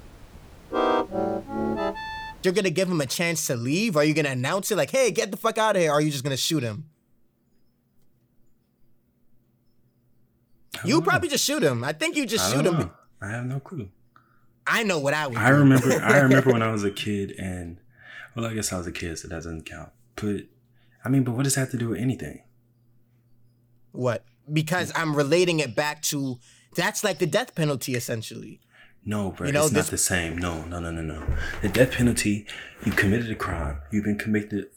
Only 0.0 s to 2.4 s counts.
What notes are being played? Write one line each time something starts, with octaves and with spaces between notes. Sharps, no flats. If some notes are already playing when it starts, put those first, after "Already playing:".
B3 D#4 E4 G4 A#4 C5
A2 F#3 G3
D2 A2 C#4
G3 E4 G#4 E5 A5
A5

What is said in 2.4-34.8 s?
you're gonna give him a chance to leave? Are you gonna announce it like, "Hey, get the fuck out of here"? Or are you just gonna shoot him? You probably just shoot him. I think you just shoot know. him. I have no clue. I know what I would. I do. remember. I remember when I was a kid, and well, I guess I was a kid, so that doesn't count. But I mean, but what does that have to do with anything? What? Because I'm relating it back to that's like the death penalty essentially. No, bro, you know, it's this- not the same. No, no, no, no, no. The death penalty, you committed a crime, you've been committed